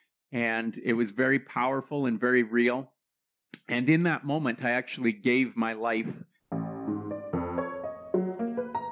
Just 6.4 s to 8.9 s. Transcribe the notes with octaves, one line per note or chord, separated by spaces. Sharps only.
A1
G#2
D5
F2
C#5
D#5
F#3
A#3
B4
A#5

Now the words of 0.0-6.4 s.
and it was very powerful and very real. And in that moment, I actually gave my life